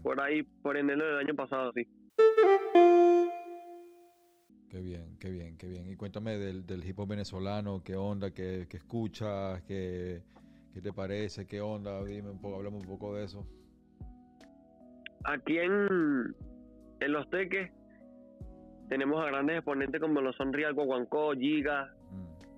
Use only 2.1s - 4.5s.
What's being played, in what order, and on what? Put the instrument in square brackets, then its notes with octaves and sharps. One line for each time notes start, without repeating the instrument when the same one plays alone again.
[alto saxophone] A4
A4
F4
G4
F4